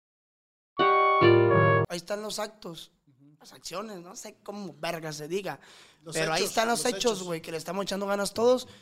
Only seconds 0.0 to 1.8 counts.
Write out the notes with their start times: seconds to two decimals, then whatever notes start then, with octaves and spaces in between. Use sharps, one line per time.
0.79 G4 D5 D#5 F5 F#5 C#6
1.21 A2 G3 F4 A#4 D5
1.50 F#1 A2 D#3 C#5